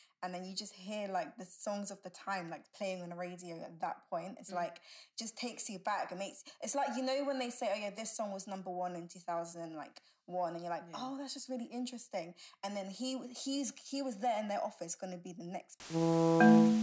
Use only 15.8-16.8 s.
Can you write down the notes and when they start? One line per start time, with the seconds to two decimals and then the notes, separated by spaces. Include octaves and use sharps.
15.92 E3
16.40 A3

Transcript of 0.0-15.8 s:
and then you just hear like the songs of the time like playing on the radio at that point it's mm. like just takes you back and makes it's like you know when they say oh yeah this song was number one in 2000 like one and you're like yeah. oh that's just really interesting. And then he he's he was there in their office going to be the next